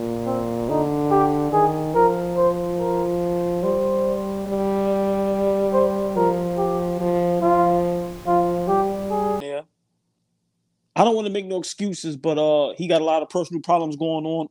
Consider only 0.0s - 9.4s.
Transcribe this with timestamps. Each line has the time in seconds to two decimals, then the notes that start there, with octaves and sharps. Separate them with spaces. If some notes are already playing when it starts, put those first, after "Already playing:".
Already playing: A#2
0.26 C4
0.69 D3 D#4
1.11 G4
1.52 D#3 G#4
1.94 F3 A#4
2.36 C5
2.79 A#4
3.63 G3 C5
4.47 G3
5.73 C5
6.16 F3 A#4
6.57 G4
7.00 F3
7.42 F3 F4
8.26 F3 F4
8.68 G3 G4
9.10 G#4